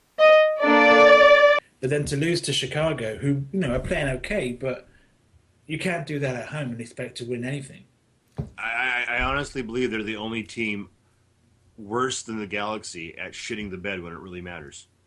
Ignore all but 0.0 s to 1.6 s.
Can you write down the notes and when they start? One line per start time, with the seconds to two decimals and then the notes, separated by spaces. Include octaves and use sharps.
0.20 D#5
0.62 A#3 D4 A4 D5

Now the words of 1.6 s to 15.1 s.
But then to lose to Chicago, who you know are playing okay, but you can't do that at home and expect to win anything. I, I, I honestly believe they're the only team worse than the Galaxy at shitting the bed when it really matters.